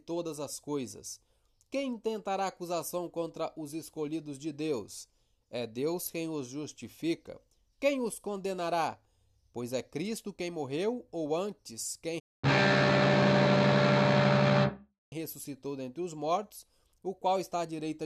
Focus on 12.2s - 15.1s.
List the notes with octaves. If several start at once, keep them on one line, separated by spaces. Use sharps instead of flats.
C#2 G3